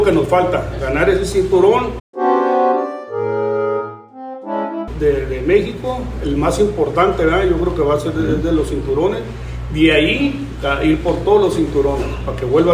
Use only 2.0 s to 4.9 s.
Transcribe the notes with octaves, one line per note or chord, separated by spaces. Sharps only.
B3 C#4 D4 F#4 G4 C5
D5
A2 G#4 A#4
C4
G#3 C#4 D4 E4
E4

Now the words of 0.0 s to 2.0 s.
que nos falta, ganar ese cinturón